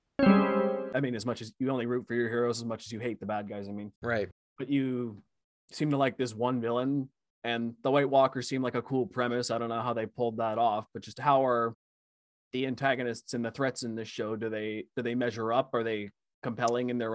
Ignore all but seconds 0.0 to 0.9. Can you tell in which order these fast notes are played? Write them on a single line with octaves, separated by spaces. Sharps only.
C#4 C4 G3 G#3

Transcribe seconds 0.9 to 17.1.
I mean as much as you only root for your heroes as much as you hate the bad guys. I mean, right. but you seem to like this one villain, and the White Walkers seem like a cool premise. I don't know how they pulled that off, but just how are the antagonists and the threats in this show? Do they do they measure up? Are they compelling in their